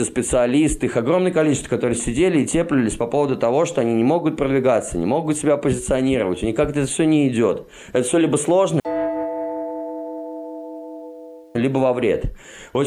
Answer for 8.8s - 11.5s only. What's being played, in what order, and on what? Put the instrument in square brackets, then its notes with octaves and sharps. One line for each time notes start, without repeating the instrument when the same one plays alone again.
[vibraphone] D#4 B4 E5 A5